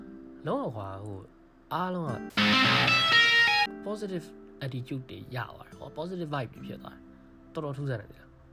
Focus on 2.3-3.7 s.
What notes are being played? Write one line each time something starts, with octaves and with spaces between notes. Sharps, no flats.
G#2
C4
B1
E5
A#4
G#5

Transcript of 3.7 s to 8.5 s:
positive attitude တွေရသွားတယ်ဟော positive vibe တွေဖြစ်သွားတယ် တော်တော်ထူးဆန်းတယ်ဒီလား